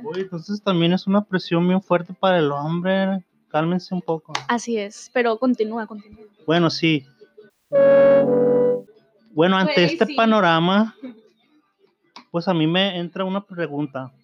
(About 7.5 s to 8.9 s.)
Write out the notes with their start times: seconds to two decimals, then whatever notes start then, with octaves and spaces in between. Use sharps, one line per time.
7.73 D3 G3 A#3 C#4 C#5
8.26 B4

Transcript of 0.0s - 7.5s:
Güey, entonces también es una presión bien fuerte para el hombre. Cálmense un poco. Así es, pero continúa, continúa. Bueno, sí.